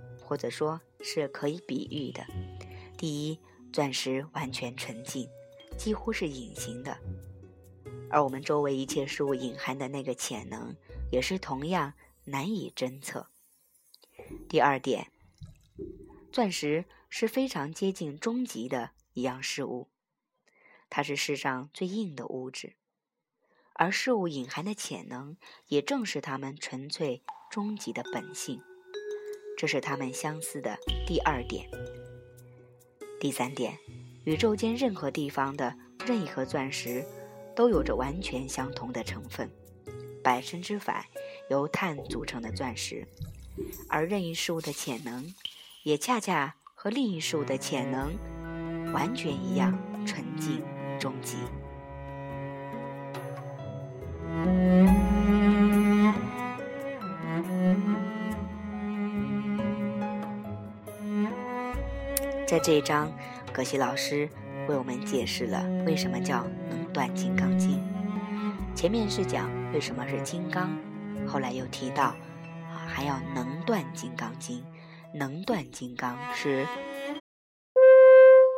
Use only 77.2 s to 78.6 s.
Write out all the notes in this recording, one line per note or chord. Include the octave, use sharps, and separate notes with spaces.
C5